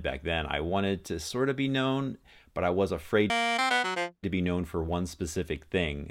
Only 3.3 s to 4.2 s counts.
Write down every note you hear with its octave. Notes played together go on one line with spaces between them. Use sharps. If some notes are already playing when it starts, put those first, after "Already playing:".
Already playing: A#3
C4
B3
F#3
F3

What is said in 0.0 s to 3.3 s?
back then i wanted to sort of be known but i was afraid